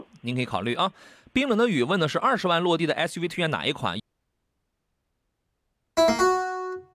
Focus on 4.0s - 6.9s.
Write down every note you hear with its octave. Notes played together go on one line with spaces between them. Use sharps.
E4
A#3
F#4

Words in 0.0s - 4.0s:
您可以考虑啊。冰冷的雨问的是二十万落地的 SUV 推荐哪一款？